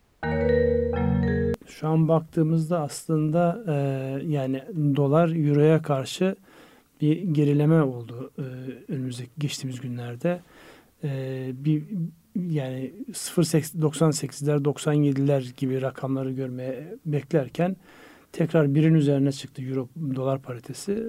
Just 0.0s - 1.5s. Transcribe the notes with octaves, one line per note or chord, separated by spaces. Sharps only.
E2 D#3 A#3 A#4
C#5
B4
A#4
E2 C#3 F#3 A#3
A#4
G#4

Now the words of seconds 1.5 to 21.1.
Şu an baktığımızda aslında e, yani dolar euroya karşı bir gerileme oldu e, önümüzdeki geçtiğimiz günlerde. E, bir yani 0.98'ler 97'ler gibi rakamları görmeye beklerken tekrar birin üzerine çıktı euro dolar paritesi.